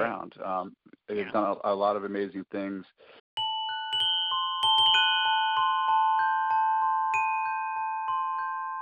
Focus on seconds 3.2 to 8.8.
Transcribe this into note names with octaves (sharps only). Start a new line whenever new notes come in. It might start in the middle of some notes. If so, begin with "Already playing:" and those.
A5 F#7
F#6
F#7
A5 G7
C6
A5 G7
G7
F#7
F#6 D#7
A5
C6
A5
G6
A5
C6
A5 D#7
G6
A5
C6
G6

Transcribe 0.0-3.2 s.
ground. Um, they've Yeah. done a, a lot of amazing things